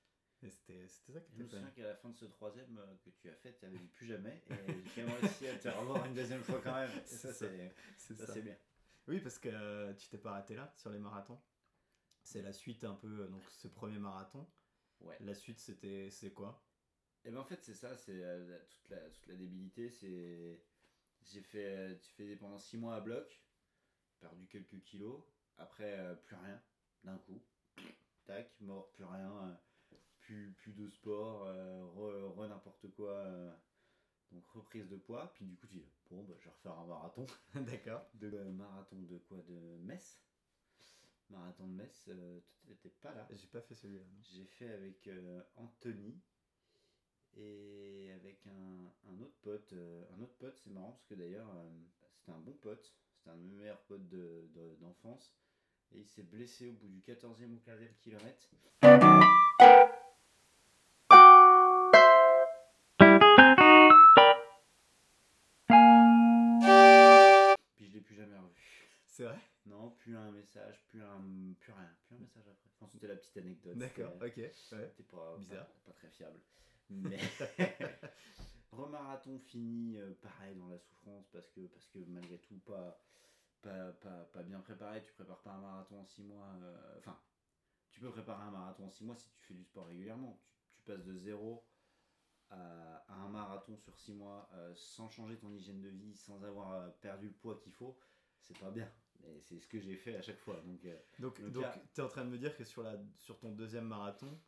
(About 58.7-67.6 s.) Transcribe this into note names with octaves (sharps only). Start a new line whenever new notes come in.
C#3 B3 D5
F#2 D#3 D6
B5
A#4 B4 F#5 G5
F#4 F#5 G5 D6
C5 E5 C6 G6
G3 E4
G#4
C4 G#5 A#5 G6
D#4 F#4
E6
A#4 D5 G5 B5
A#3 F5 G#5
G4 D5